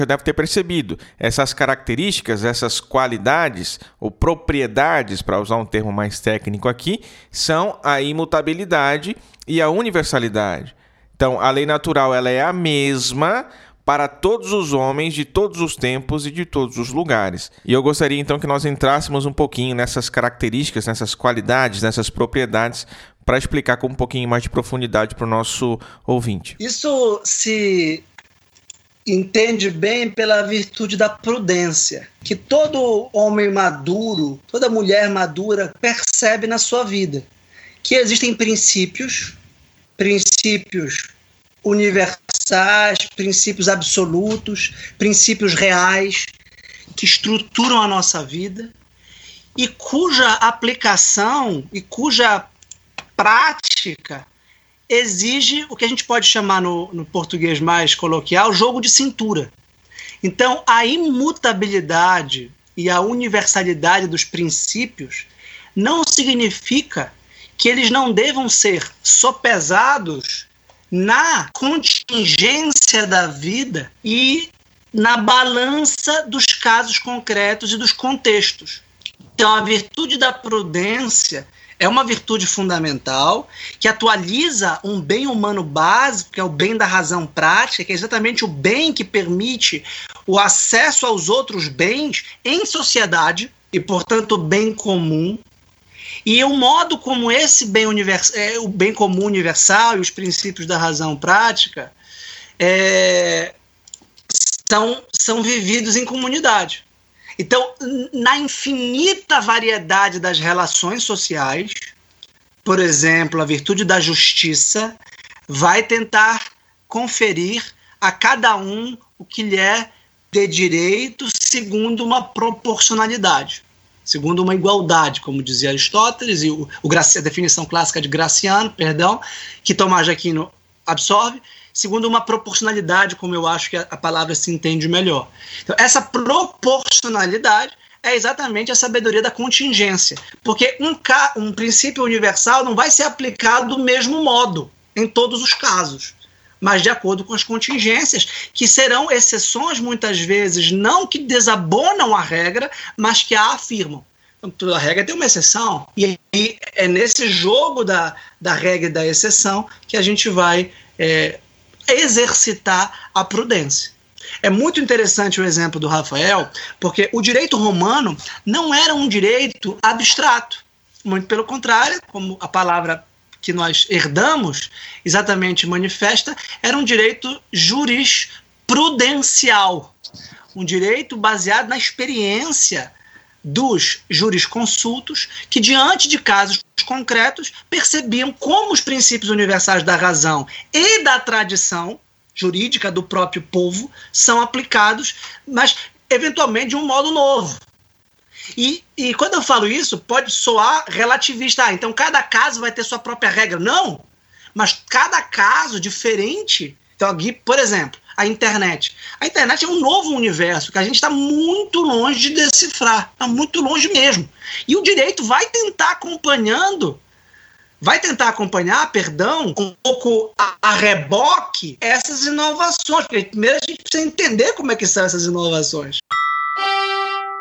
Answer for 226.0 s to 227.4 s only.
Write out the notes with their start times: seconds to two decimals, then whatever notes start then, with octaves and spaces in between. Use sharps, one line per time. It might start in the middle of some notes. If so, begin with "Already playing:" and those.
226.11 D6 E6 B6
226.62 G4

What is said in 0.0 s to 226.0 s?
deve ter percebido. Essas características, essas qualidades ou propriedades, para usar um termo mais técnico aqui, são a imutabilidade e a universalidade. Então, a lei natural ela é a mesma para todos os homens de todos os tempos e de todos os lugares. E eu gostaria então que nós entrássemos um pouquinho nessas características, nessas qualidades, nessas propriedades, para explicar com um pouquinho mais de profundidade para o nosso ouvinte. Isso se entende bem pela virtude da prudência, que todo homem maduro, toda mulher madura percebe na sua vida que existem princípios princípios universais, princípios absolutos, princípios reais que estruturam a nossa vida e cuja aplicação e cuja prática exige o que a gente pode chamar no, no português mais coloquial jogo de cintura. Então, a imutabilidade e a universalidade dos princípios não significa que eles não devam ser sopesados na contingência da vida e na balança dos casos concretos e dos contextos. Então, a virtude da prudência é uma virtude fundamental que atualiza um bem humano básico, que é o bem da razão prática, que é exatamente o bem que permite o acesso aos outros bens em sociedade e, portanto, bem comum, e o modo como esse bem, univers, é, o bem comum universal e os princípios da razão prática é, são, são vividos em comunidade. Então, na infinita variedade das relações sociais, por exemplo, a virtude da justiça vai tentar conferir a cada um o que lhe é de direito segundo uma proporcionalidade, segundo uma igualdade, como dizia Aristóteles, e o, o a definição clássica de Graciano, perdão, que Tomás de Aquino absorve, segundo uma proporcionalidade, como eu acho que a, a palavra se entende melhor. Então, essa proporcionalidade é exatamente a sabedoria da contingência, porque um, um princípio universal não vai ser aplicado do mesmo modo em todos os casos mas de acordo com as contingências, que serão exceções muitas vezes, não que desabonam a regra, mas que a afirmam. Então, toda regra tem uma exceção, e é nesse jogo da, da regra e da exceção que a gente vai é, exercitar a prudência. É muito interessante o exemplo do Rafael, porque o direito romano não era um direito abstrato. Muito pelo contrário, como a palavra que nós herdamos exatamente manifesta, era um direito jurisprudencial, um direito baseado na experiência dos jurisconsultos que, diante de casos concretos, percebiam como os princípios universais da razão e da tradição jurídica do próprio povo são aplicados, mas eventualmente de um modo novo. E, e quando eu falo isso, pode soar relativista. Ah, então cada caso vai ter sua própria regra. Não! Mas cada caso diferente. Então, aqui, por exemplo, a internet. A internet é um novo universo que a gente está muito longe de decifrar. Está muito longe mesmo. E o direito vai tentar acompanhando vai tentar acompanhar, perdão, um pouco a, a, reboque essas inovações. Porque primeiro a gente precisa entender como é que são essas inovações.